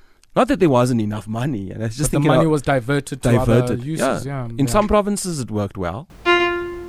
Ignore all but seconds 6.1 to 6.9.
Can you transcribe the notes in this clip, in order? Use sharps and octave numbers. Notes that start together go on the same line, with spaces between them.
F4